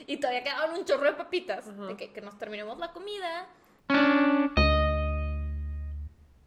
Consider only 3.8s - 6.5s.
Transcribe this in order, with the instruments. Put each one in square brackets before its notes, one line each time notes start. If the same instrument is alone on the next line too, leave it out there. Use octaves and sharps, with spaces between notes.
[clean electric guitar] C#4 D4
[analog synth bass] D2 [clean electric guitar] D#5